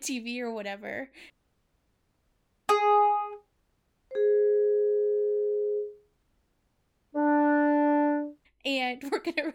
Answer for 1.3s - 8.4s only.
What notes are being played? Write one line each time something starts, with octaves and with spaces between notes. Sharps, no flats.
G#4
G#4 C5
D4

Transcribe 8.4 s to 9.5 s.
And we're gonna